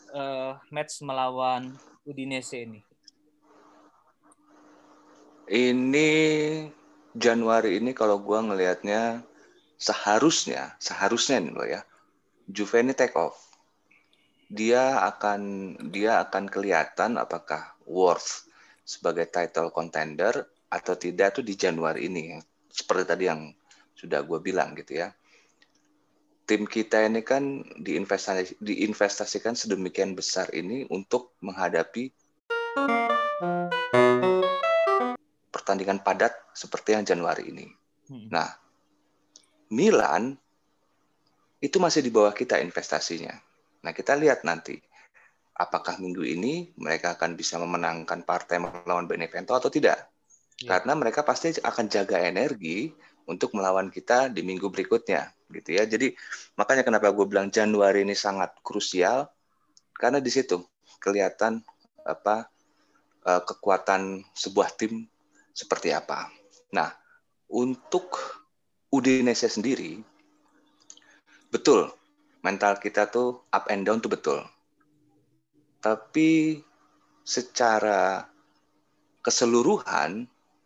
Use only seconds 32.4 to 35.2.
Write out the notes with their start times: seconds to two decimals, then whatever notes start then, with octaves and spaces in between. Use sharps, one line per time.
32.50 A#4
32.77 C#4
32.88 A#3
33.09 D5
33.42 F3
33.71 B4
33.93 B2
34.22 F#3
34.42 C#5
34.63 E5
34.87 G4
35.00 B3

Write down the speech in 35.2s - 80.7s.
pertandingan padat seperti yang Januari ini. Mm-mm. Nah, Milan itu masih di bawah kita investasinya. Nah, kita lihat nanti apakah minggu ini mereka akan bisa memenangkan partai melawan Benevento atau tidak. Ya. Karena mereka pasti akan jaga energi untuk melawan kita di minggu berikutnya, gitu ya. Jadi makanya kenapa gue bilang Januari ini sangat krusial karena di situ kelihatan apa eh, kekuatan sebuah tim seperti apa. Nah, untuk Udinese sendiri, betul mental kita tuh up and down tuh betul. Tapi secara keseluruhan